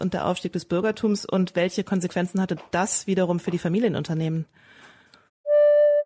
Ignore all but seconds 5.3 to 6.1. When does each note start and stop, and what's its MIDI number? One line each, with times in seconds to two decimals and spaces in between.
5.47 5.99 74